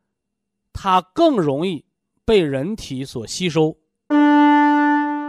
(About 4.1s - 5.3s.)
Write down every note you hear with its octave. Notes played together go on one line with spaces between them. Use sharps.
D4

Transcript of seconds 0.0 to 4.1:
它更容易被人体所吸收